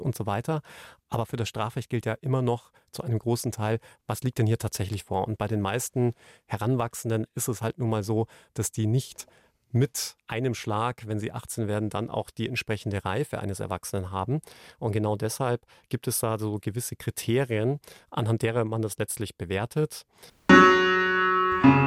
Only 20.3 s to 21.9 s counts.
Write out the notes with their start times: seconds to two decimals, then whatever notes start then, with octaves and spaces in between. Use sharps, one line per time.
20.49 F#3
21.64 C#3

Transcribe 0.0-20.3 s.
und so weiter. Aber für das Strafrecht gilt ja immer noch zu einem großen Teil, was liegt denn hier tatsächlich vor? Und bei den meisten Heranwachsenden ist es halt nun mal so, dass die nicht mit einem Schlag, wenn sie 18 werden, dann auch die entsprechende Reife eines Erwachsenen haben. Und genau deshalb gibt es da so gewisse Kriterien, anhand derer man das letztlich bewertet.